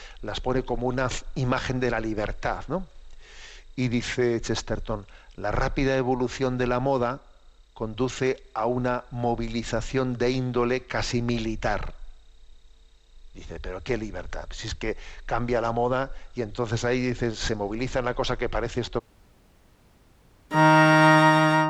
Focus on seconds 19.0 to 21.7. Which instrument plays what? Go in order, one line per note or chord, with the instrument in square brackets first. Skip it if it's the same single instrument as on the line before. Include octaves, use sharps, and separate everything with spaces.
[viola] D#3 A#5